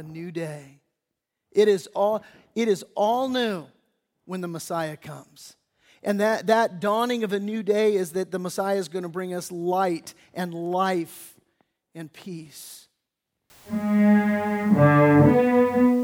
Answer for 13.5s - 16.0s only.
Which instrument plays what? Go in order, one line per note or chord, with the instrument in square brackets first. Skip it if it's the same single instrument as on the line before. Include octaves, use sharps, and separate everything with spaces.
[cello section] G#3
D3
B3